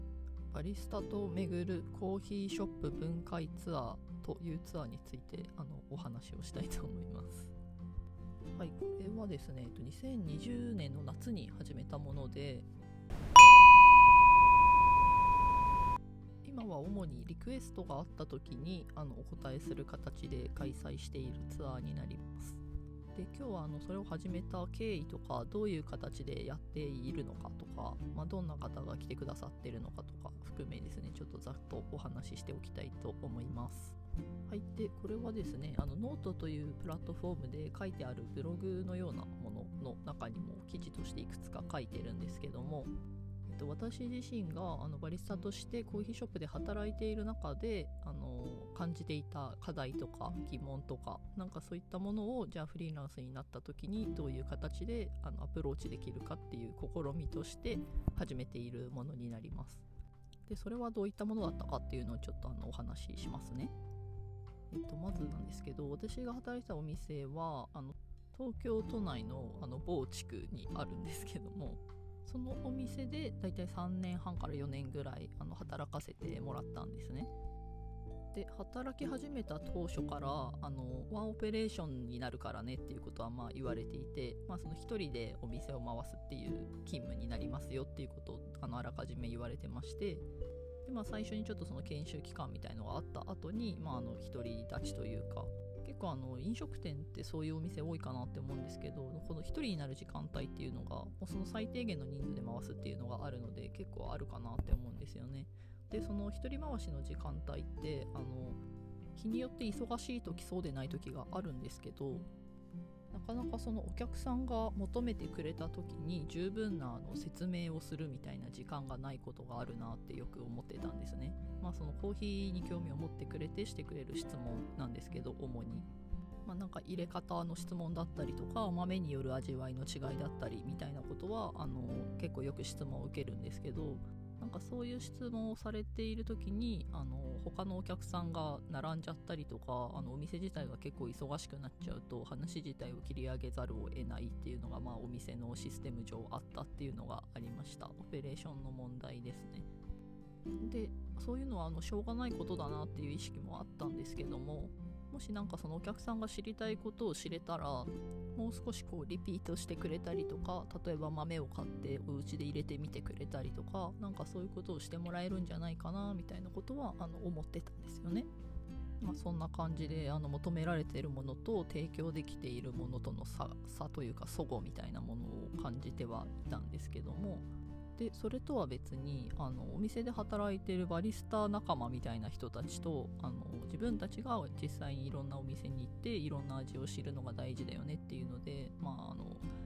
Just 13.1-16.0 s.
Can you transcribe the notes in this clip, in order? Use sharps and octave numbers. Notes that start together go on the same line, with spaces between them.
B5 D#7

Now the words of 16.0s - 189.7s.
今は主にリクエストがあった時にあのお答えする形で開催しているツアーになります。で今日はあのそれを始めた経緯とかどういう形でやっているのかとか、まあ、どんな方が来てくださってるのかとか含めですねちょっとざっとお話ししておきたいと思います。はい、でこれはですねあのノートというプラットフォームで書いてあるブログのようなものの中にも記事としていくつか書いてるんですけどもと、私自身があのバリスタとしてコーヒーショップで働いている中であの感じていた課題とか疑問とかなんかそういったものをじゃあフリーランスになった時にどういう形であのアプローチできるかっていう試みとして始めているものになります。でそれはどういったものだったかっていうのをちょっとあのお話ししますね。えっと、まずなんですけど私が働いたお店はあの東京都内のあの某地区にあるんですけども そのお店でだいたい3年半から4年ぐらいあの働かせてもらったんですね。で働き始めた当初から あのワンオペレーションになるからねっていうことはまあ言われていて、まあ、その1人でお店を回すっていう勤務になりますよっていうことをあのあらかじめ言われてまして で、まあ、最初にちょっとその研修期間みたいのがあった後に、まあ、あの独り立ちというか 結構あの飲食店ってそういうお店多いかなって思うんですけどこの1人になる時間帯っていうのがもうその最低限の人数で回すっていうのがあるので結構あるかなって思うんですよね。でその1人回しの時間帯ってあの 日によって忙しい時そうでない時があるんですけどなかなかそのお客さんが求めてくれた時に十分なあの説明をするみたいな時間がないことがあるなってよく思ってたんですね。まあそのコーヒーに興味を持ってくれてしてくれる質問なんですけど主に。まあ、なんか入れ方の質問だったりとか豆による味わいの違いだったりみたいなことはあの結構よく質問を受けるんですけどなんかそういう質問をされている時にあの他のお客さんが並んじゃったりとかあのお店自体が結構忙しくなっちゃうと話自体を切り上げざるを得ないっていうのが、まあ、お店のシステム上あったっていうのがありました。オペレーションの問題ですね。でそういうのはあのしょうがないことだなっていう意識もあったんですけどももしなんかそのお客さんが知りたいことを知れたらもう少しこうリピートしてくれたりとか例えば豆を買ってお家で入れてみてくれたりとか何かそういうことをしてもらえるんじゃないかなみたいなことはあの思ってたんですよね。まあ、そんな感じであの求められているものと提供できているものとの差差というか齟齬みたいなものを感じてはいたんですけどもでそれとは別にあのお店で働いてるバリスタ仲間みたいな人たちとあの自分たちが実際にいろんなお店に行っていろんな味を知るのが大事だよねっていうので、まあ、あの